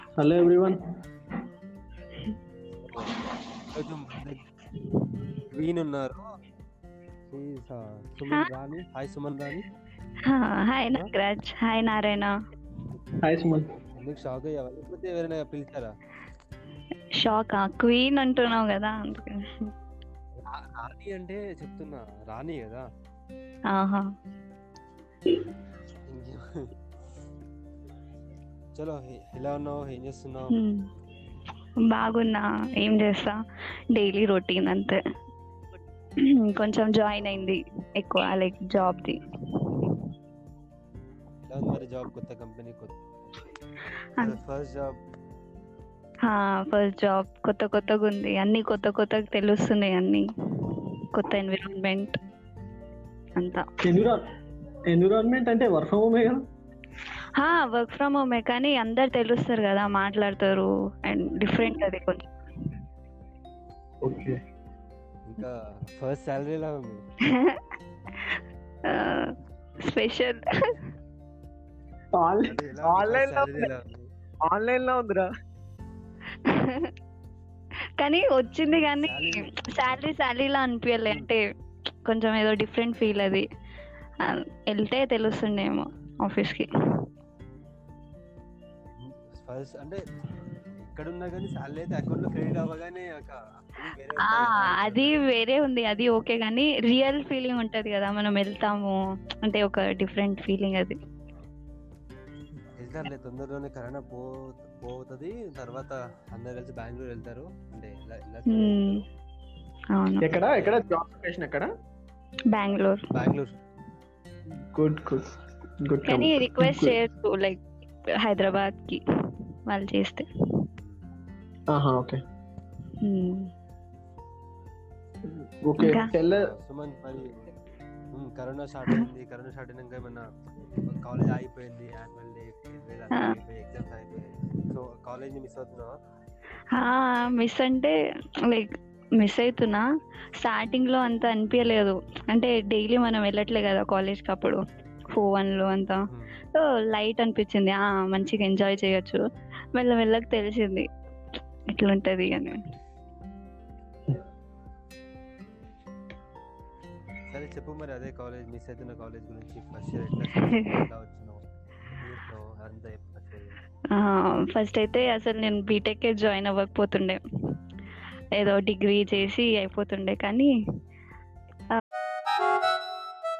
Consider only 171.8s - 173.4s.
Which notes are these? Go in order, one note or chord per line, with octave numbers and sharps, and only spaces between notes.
D#5 F#5
G5 G#5 A#5 D#6 E6
F#4 G#4 F5
E5 F#5 E6
E6
E5